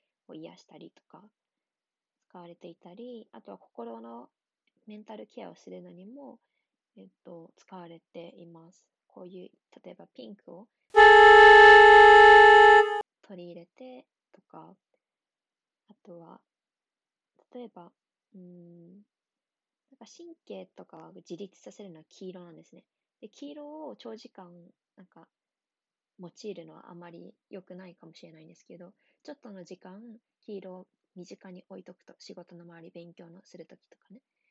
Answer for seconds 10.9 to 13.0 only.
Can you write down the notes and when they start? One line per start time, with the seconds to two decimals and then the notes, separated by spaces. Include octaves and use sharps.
10.96 G#4 A4